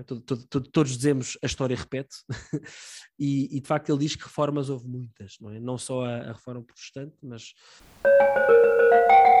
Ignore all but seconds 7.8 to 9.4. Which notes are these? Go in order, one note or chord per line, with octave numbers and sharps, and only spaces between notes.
C#5
G#5
C5
A#4
B4
C5
F5
G5
F#5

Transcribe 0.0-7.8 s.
Todo, todo, todo, todos dizemos a história repete, e, e, de facto ele diz que reformas houve muitas, não é? Não só a, a reforma protestante, mas